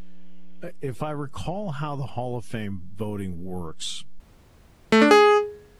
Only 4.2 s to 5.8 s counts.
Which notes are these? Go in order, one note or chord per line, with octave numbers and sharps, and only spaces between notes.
A3
D4
G#4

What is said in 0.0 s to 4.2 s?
If I recall how the Hall of Fame voting works,